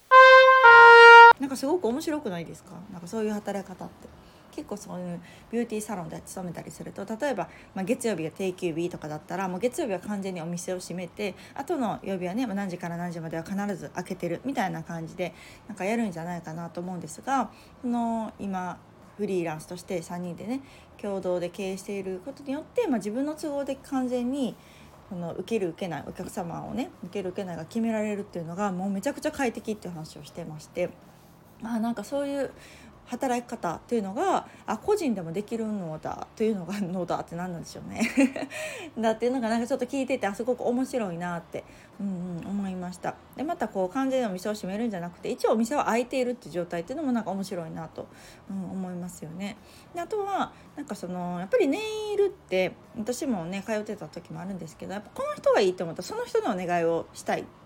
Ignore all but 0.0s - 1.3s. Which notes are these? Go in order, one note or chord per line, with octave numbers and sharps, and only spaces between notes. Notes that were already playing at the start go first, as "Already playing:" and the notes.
C5
A#4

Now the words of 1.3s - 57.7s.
なんかすごく面白くないですか？なんかそういう働き方って。結構そういうビューティーサロンで勤めたりすると例えば、まあ、月曜日が定休日とかだったらもう月曜日は完全にお店を閉めてあとの曜日はね、何時から何時までは必ず開けてるみたいな感じでなんかやるんじゃないかなと思うんですがその今 フリーランスとして3人でね 共同で経営していることによって、まあ、自分の都合で完全にこの受ける受けないお客様をね受ける受けないが決められるっていうのがもうめちゃくちゃ快適って話をしてまして。まあなんかそういう働き方っていうのがあ個人でもできるのだというのがのだって何なんでしょうね。だっていうのがなんかちょっと聞いててあすごく面白いなって、うんうん、思いました。でまたこう完全にお店を閉めるんじゃなくて一応お店は開いているっていう状態っていうのもなんか面白いなと、うん、思いますよね。であとはなんかそのやっぱりネイルって私もね通ってた時もあるんですけどやっぱこの人がいいと思ったらその人のお願いをしたい。